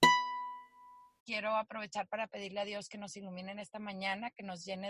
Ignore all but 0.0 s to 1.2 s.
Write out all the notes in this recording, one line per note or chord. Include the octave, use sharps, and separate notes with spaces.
B5